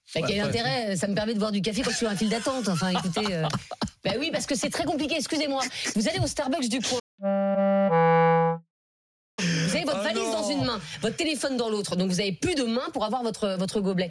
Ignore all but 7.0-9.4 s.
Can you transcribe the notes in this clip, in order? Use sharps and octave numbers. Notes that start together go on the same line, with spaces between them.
G3
G3
E3